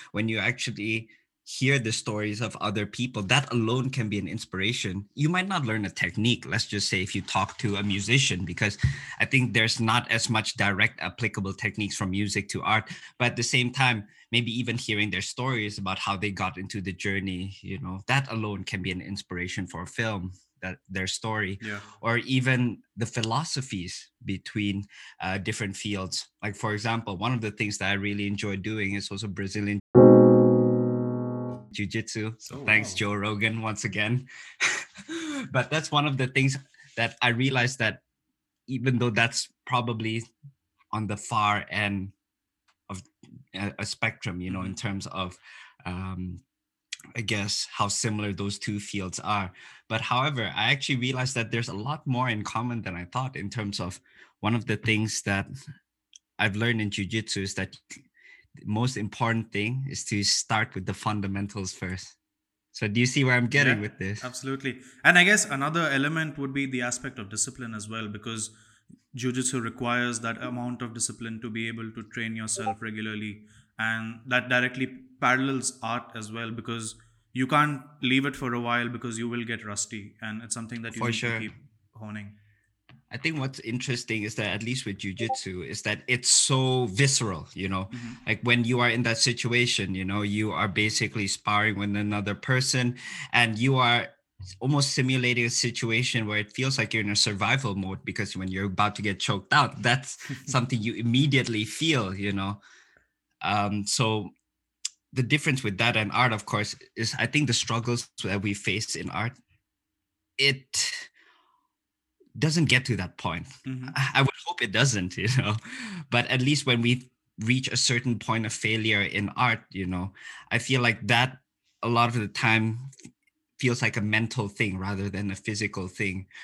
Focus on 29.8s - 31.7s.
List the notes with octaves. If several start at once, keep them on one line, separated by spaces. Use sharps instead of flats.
B2 G#3 C4 D#4